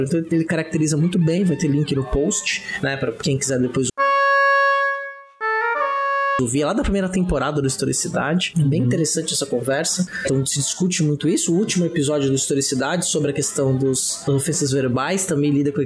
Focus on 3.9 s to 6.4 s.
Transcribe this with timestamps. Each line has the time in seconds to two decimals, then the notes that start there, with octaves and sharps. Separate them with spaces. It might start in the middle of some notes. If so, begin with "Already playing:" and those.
4.00 C#5
5.41 A4
5.62 A#4
5.75 D5
5.81 C#5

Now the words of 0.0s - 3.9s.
Então ele caracteriza muito bem, vai ter link no post, né, para quem quiser depois